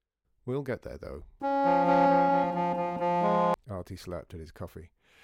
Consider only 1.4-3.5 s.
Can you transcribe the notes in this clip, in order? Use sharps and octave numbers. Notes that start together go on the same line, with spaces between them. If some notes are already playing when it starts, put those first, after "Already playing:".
C#4
F3
C#4
F3
F3
F3
F3
F3
G#3